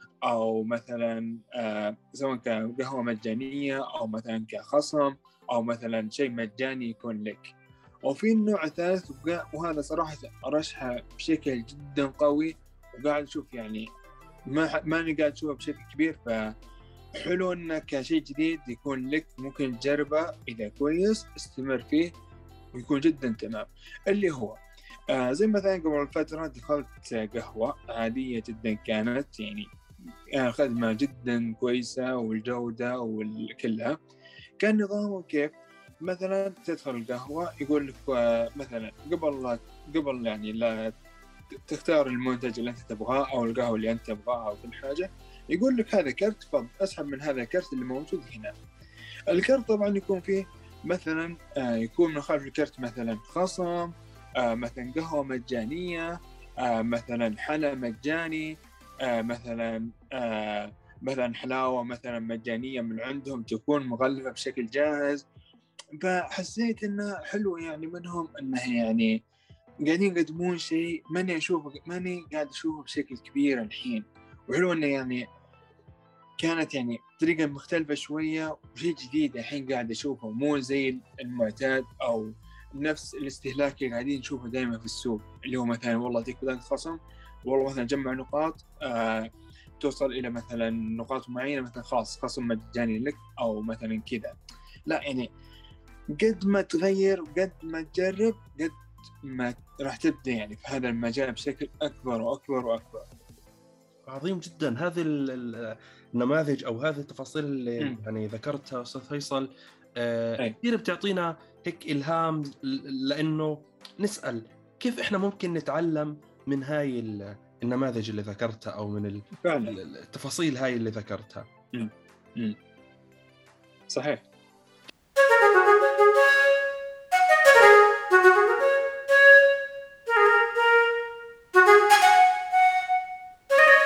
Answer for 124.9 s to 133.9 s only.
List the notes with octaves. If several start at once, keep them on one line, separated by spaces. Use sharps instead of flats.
C#5
A#4
G#4
F#4
G#4
C#5
G#4
C#5
F#5
D#5
C#5
A#4
G#4
F#4
F#4
G#4
A#4
C#5
C#5
A#4
G#4
A#4
A#4
F#4
G#4
G#5
F#5
F#5
C#5
D#5
C#5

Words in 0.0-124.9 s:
أو مثلا آه سواء كقهوة مجانية أو مثلا كخصم أو مثلا شيء مجاني يكون لك. وفي النوع الثالث وهذا صراحة أرشحه بشكل جدا قوي وقاعد أشوف يعني ما ماني قاعد أشوفه بشكل كبير فحلو إنه كشيء جديد يكون لك ممكن تجربه إذا كويس استمر فيه ويكون جدا تمام. اللي هو آه زي مثلا قبل فترة دخلت قهوة عادية جدا كانت يعني آه خدمة جدا كويسة والجودة وكلها كان نظامه كيف؟ مثلا تدخل القهوة يقول لك آه، مثلا قبل قبل يعني لا تختار المنتج اللي انت تبغاه أو القهوة اللي انت تبغاها أو كل حاجة. يقول لك هذا كرت فض أسحب من هذا الكرت اللي موجود هنا. الكرت طبعا يكون فيه مثلا آه، يكون من خلف الكرت مثلا خصم آه، مثلا قهوة مجانية آه، مثلا حلا مجاني مثلا مثلا حلاوة مثلا مجانية من عندهم تكون مغلفة بشكل جاهز. فحسيت إنه حلو يعني منهم إنه يعني قاعدين يقدمون شيء ماني أشوفه ماني قاعد أشوفه بشكل كبير الحين. وحلو إنه يعني كانت يعني طريقة مختلفة شوية وشيء جديد الحين قاعد أشوفه. مو زي المعتاد أو نفس الاستهلاك اللي قاعدين نشوفه دائما في السوق. اللي هو مثلا والله تجيك بطاقة خصم والله مثلا جمع نقاط آه توصل إلى مثلا نقاط معينة مثلا خلاص خصم مجاني لك أو مثلا كذا. لا يعني قد ما تغير وقد ما تجرب قد ما راح تبدأ يعني في هذا المجال بشكل أكبر وأكبر وأكبر. عظيم جدا. هذه ال- ال- النماذج أو هذه التفاصيل اللي مم. يعني ذكرتها أستاذ فيصل. آه،. كثير بتعطينا هيك إلهام لأنه نسأل كيف إحنا ممكن نتعلم من هاي ال- النماذج اللي ذكرتها أو من التفاصيل هاي اللي ذكرتها. صحيح.